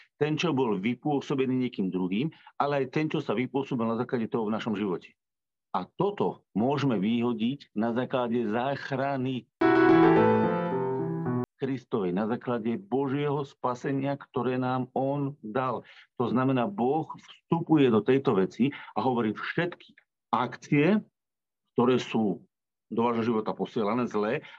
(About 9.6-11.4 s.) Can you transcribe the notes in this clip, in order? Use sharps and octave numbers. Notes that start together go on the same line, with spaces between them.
C3 E4 F#4
E4 F#4
E3 E4 F#4
G4 A4
A2 A4 B4
F3
C3
E3
B2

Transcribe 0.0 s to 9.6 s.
Ten, čo bol vypôsobený niekým druhým, ale aj ten, čo sa vypôsobil na základe toho v našom živote. A toto môžeme vyhodiť na základe záchrany